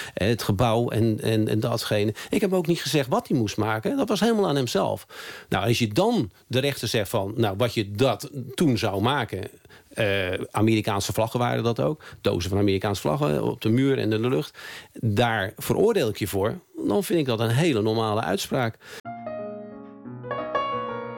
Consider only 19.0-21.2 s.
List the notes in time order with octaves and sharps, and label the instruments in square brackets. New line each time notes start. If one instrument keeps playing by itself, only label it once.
[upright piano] A#2 F5
D#5
G#3
C#4
B2
B4
C#5
B1 D#5
C#5
A#2 B4
A#4